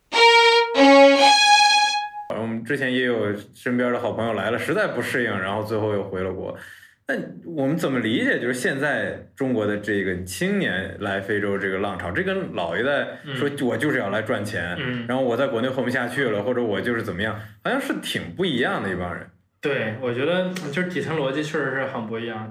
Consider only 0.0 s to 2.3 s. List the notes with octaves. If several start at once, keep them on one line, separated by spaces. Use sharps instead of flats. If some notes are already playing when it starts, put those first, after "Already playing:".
A#4
C#4
G#5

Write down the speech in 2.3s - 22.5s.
然后我们之前也有身边的好朋友来了，实在不适应，然后最后又回了国。那我们怎么理解？就是现在中国的这个青年来非洲这个浪潮，这跟老一代说我就是要来赚钱，嗯，然后我在国内混不下去了，或者我就是怎么样，好像是挺不一样的一帮人。对，我觉得就是底层逻辑确实是很不一样。